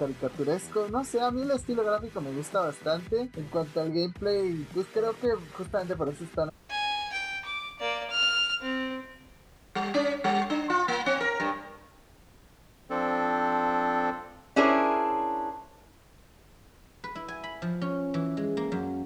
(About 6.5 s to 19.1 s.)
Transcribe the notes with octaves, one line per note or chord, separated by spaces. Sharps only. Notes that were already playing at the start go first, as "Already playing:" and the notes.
G#5
G5
D6
A#3 D5
F6
C4
G3
C#4
G3
D4
F4
A#3
C4
A#4
G2
F3 C4 D4 A4
C#4 D4 E4 G#4 A#4 C5
B4
E4
G#5
B5
F3
C#4
E3
G#3
A#3
F#2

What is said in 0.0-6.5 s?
caricaturesco. No sé, a mí el estilo gráfico me gusta bastante. En cuanto al gameplay, pues creo que justamente por eso están